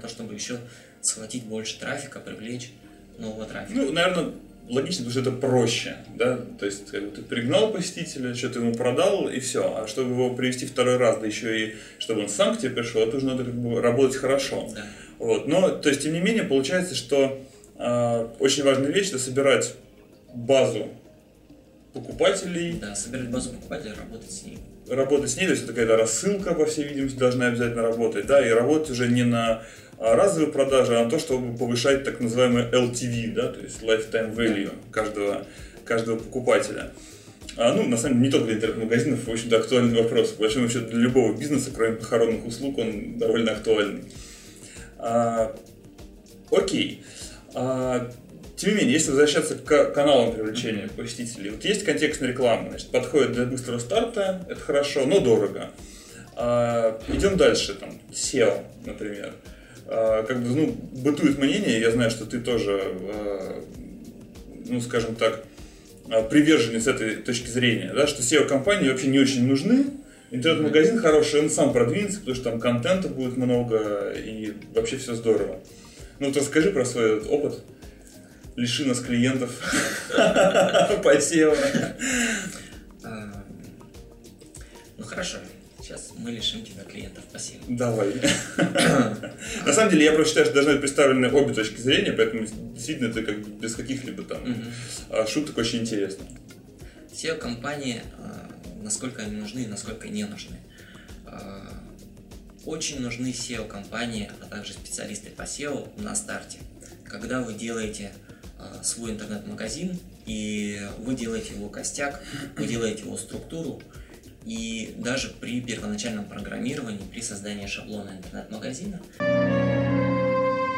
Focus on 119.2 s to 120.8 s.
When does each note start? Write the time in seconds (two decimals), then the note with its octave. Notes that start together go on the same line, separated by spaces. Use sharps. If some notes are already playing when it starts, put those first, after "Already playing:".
Already playing: E2 B2 F#3 A#3 C#4 D5
119.51 C#5
119.96 C5